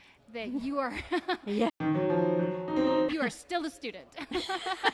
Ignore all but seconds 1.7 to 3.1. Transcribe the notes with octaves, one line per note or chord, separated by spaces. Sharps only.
D#3
F#3
F3
F#3
D#4
C4
D#4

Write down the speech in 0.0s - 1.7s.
that you are Yeah.